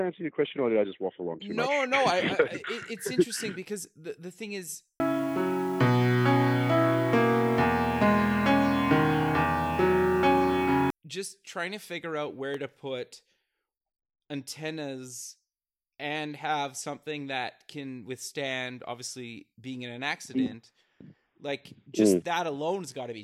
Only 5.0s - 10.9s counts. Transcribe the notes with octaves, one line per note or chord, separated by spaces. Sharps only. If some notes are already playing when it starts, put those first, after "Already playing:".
Already playing: C#3 C#4 E4
F#3
B2
C#4
E4
A#3
E2
G#3
C#4
D#3
E2
F#3
C#4
C#3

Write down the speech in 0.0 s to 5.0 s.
answer your question, or did I just waffle on too no, much? No, no. I, I, it's interesting because the the thing is